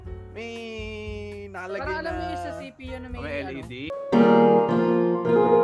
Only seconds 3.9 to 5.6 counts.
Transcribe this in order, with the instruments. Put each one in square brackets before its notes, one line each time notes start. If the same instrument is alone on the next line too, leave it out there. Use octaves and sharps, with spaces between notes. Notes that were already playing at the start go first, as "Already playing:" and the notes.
Already playing: [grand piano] C#5
[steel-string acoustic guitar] D#3 G3 A#3 F4 G#4
F3 A#3 F4
[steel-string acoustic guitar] F3 A#3 F4 [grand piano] A#4
[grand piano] G#4
A#4